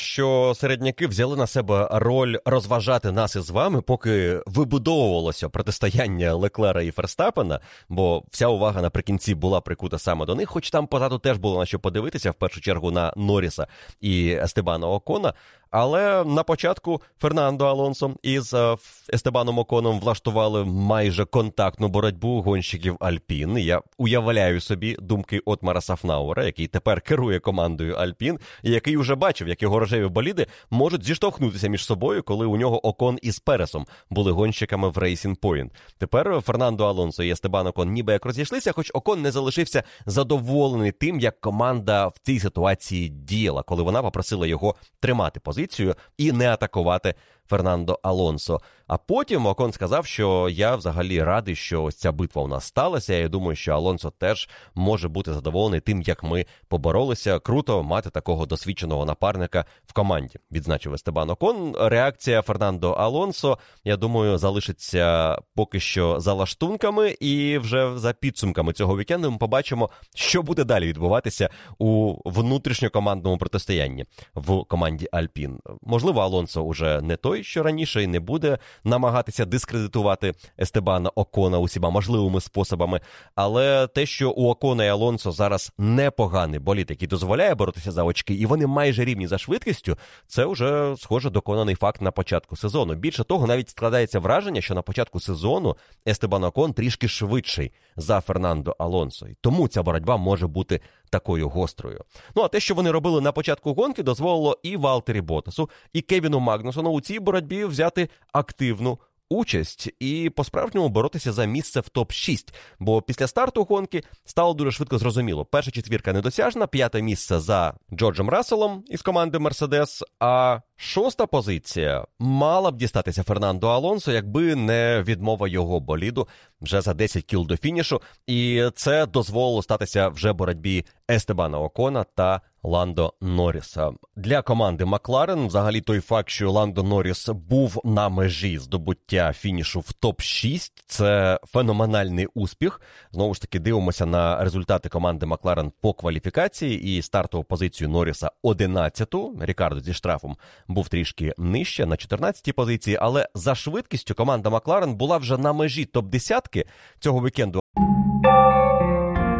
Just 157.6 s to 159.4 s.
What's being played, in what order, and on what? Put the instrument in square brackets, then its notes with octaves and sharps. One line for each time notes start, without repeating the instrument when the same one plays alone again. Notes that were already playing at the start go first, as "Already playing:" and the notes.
[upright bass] C#2 G3 [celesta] G#5
[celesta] C5 G5 [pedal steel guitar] A5 D6
[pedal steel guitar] C#5
F3
[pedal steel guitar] A#3 F4 [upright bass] C#4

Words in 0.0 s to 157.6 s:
що середняки взяли на себе роль розважати нас із вами, поки вибудовувалося протистояння Леклера і Ферстапена, бо вся увага наприкінці була прикута саме до них, хоч там позаду теж було на що подивитися, в першу чергу на Норріса і Естебана Окона. Але на початку Фернандо Алонсо із е, Естебаном Оконом влаштували майже контактну боротьбу гонщиків Альпін. Я уявляю собі думки Отмара Сафнауера, який тепер керує командою Альпін, і який вже бачив, як його рожеві боліди можуть зіштовхнутися між собою, коли у нього Окон із Пересом були гонщиками в Racing Point. Тепер Фернандо Алонсо і Естебан Окон ніби як розійшлися, хоч Окон не залишився задоволений тим, як команда в цій ситуації діяла, коли вона попросила його тримати позицію позицію і не атакувати Фернандо Алонсо. А потім Окон сказав, що я взагалі радий, що ось ця битва у нас сталася. Я думаю, що Алонсо теж може бути задоволений тим, як ми поборолися. Круто мати такого досвідченого напарника в команді. Відзначив Естебан Окон. Реакція Фернандо Алонсо, я думаю, залишиться поки що за лаштунками, і вже за підсумками цього вікенду ми побачимо, що буде далі відбуватися у внутрішньокомандному протистоянні в команді Альпін. Можливо, Алонсо уже не той той, що раніше й не буде намагатися дискредитувати Естебана Окона усіма можливими способами. Але те, що у Окона і Алонсо зараз непоганий боліт, який дозволяє боротися за очки, і вони майже рівні за швидкістю, це вже схоже доконаний факт на початку сезону. Більше того, навіть складається враження, що на початку сезону Естебан Окон трішки швидший за Фернандо Алонсо. І тому ця боротьба може бути такою гострою. Ну а те, що вони робили на початку гонки, дозволило і Валтері Ботасу, і Кевіну Магнусону у цій боротьбі взяти активну участь і по-справжньому боротися за місце в топ-6. Бо після старту гонки стало дуже швидко зрозуміло. Перша четвірка недосяжна, п'яте місце за Джорджем Расселом із команди Мерседес. А шоста позиція мала б дістатися Фернандо Алонсо, якби не відмова його боліду вже за 10 кіл до фінішу. І це дозволило статися вже боротьбі Естебана Окона та Ландо Норріса. Для команди Макларен, взагалі, той факт, що Ландо Норріс був на межі здобуття фінішу в топ-6, це феноменальний успіх. Знову ж таки, дивимося на результати команди Макларен по кваліфікації і стартову позицію Норріса 11-ту. Рікардо зі штрафом був трішки нижче на 14-й позиції, але за швидкістю команда Макларен була вже на межі топ-10 цього вікенду,